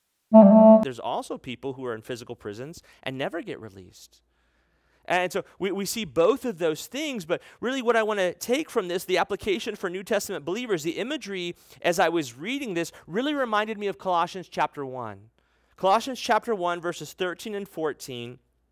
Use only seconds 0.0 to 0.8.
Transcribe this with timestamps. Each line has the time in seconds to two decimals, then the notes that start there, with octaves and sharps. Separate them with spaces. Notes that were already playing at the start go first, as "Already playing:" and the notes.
0.34 A3
0.43 G3
0.52 A3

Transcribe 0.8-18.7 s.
There's also people who are in physical prisons and never get released. And so we, we see both of those things, but really what I want to take from this, the application for New Testament believers, the imagery as I was reading this really reminded me of Colossians chapter 1. Colossians chapter 1, verses 13 and 14.